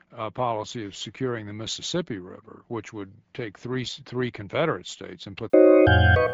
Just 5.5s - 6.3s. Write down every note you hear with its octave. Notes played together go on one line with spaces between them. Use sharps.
D#4 F#4 C5 C#5 D#5
F2 A2 F5 F#5 G#5 G6
B4 D#5 C#6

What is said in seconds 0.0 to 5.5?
policy of securing the Mississippi River, which would take three three Confederate states and put